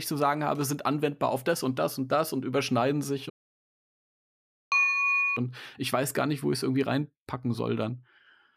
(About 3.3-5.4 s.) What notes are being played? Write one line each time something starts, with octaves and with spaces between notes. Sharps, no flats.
C#6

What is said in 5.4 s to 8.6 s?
und ich weiß gar nicht, wo ich es irgendwie reinpacken soll dann.